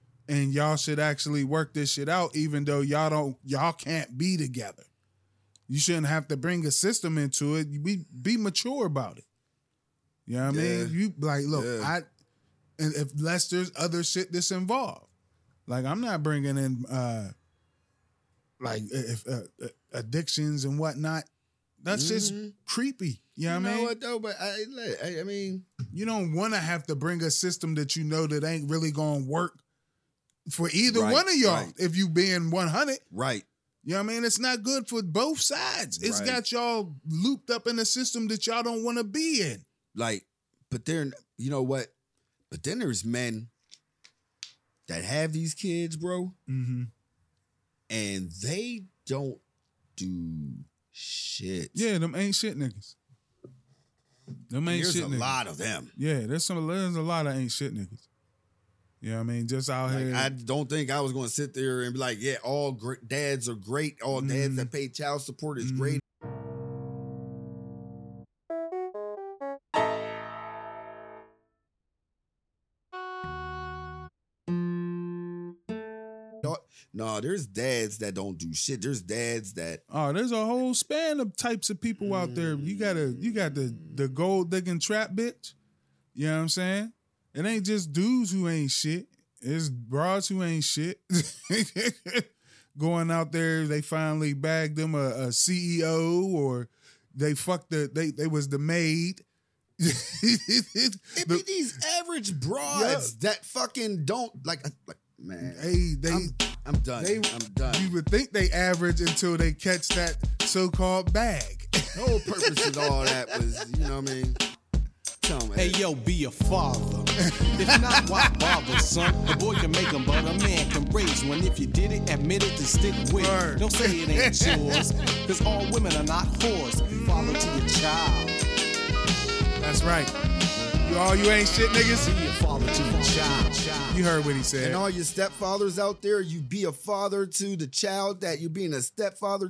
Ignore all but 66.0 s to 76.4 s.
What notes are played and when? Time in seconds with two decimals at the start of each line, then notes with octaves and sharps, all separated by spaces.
66.21 C2 A2 A#4
68.50 E4
68.72 F#4
68.94 G#3
69.17 G4
69.41 C#4
69.74 A1 A4 D#5 E5 A5 A#5
72.93 F#4
73.24 D#2
74.48 F3
75.69 A3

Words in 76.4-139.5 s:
Mhm. All, no, there's dads that don't do shit. There's dads that Oh, there's a whole span of types of people out there. You gotta, you got the the gold digging trap bitch. You know what I'm saying? It ain't just dudes who ain't shit. It's broads who ain't shit. Going out there, they finally bagged them a, a CEO or they fucked the they they was the maid. it be The- these average broads that fucking don't like like man. hey, they I'm, I'm done. they I'm done. you would think they average until they catch that so-called bag. The whole purpose of all that was, you know what I mean? Hey yo, be a father. if not, why bother, son? A boy can make 'em, but a man can raise one. If you did it, admit it, to stick with it. Don't say it ain't yours, cause all women are not whores. Father to your child. That's right. You all you ain't shit niggas. Be a father to your child. You heard what he said. And all your stepfathers out there, you be a father to the child that you're being a stepfather